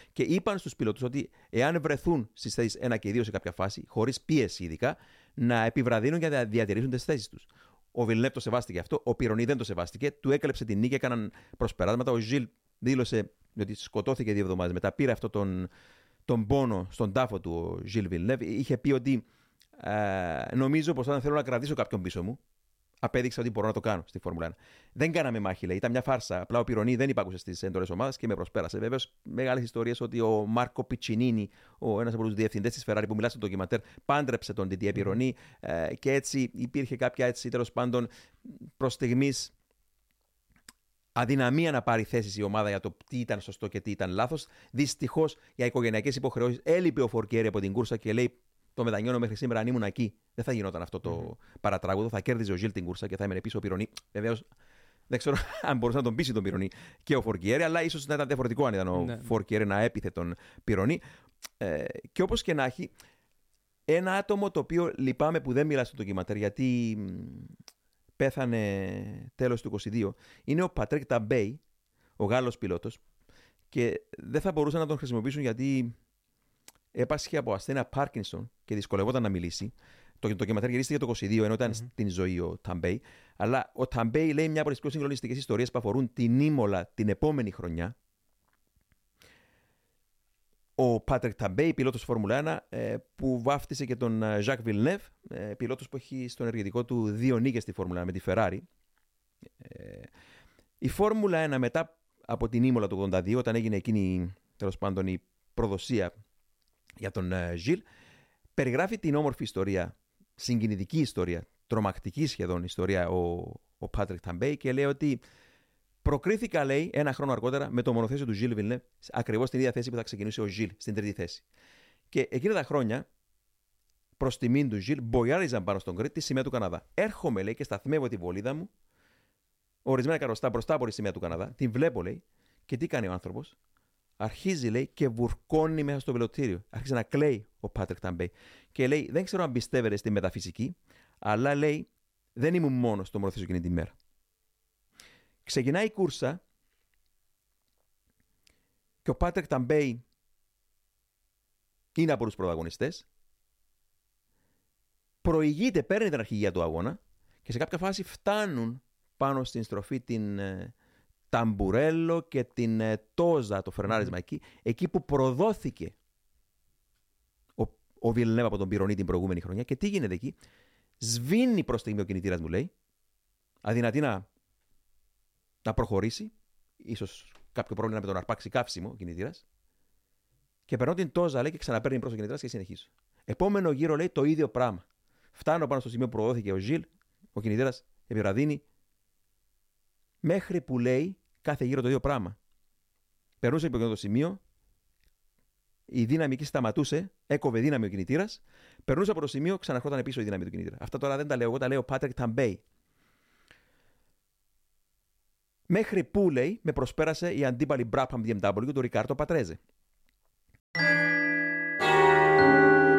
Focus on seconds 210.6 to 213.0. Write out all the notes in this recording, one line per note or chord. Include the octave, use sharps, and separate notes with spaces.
E3 D4 G#6 B6
D#2 G#3 A#3 F#4 G4
C#4 D4 F#6